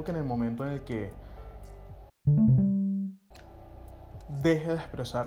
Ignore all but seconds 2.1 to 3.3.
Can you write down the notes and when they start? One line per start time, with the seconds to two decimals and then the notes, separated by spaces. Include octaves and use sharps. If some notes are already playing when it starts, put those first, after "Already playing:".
2.27 D3
2.37 A3
2.48 C3
2.58 G3